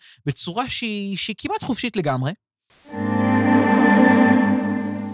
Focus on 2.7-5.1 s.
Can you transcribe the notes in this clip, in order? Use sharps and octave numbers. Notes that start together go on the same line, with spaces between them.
G#2 G#3 A#3 C4 D4